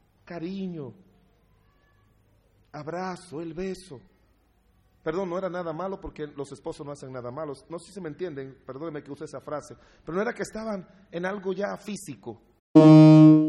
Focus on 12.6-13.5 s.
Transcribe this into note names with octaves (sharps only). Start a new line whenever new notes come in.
D#3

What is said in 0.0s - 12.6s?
cariño, abrazo, el beso. Perdón, no era nada malo porque los esposos no hacen nada malo. No sé si me entienden, perdónenme que use esa frase. Pero no era que estaban en algo ya físico.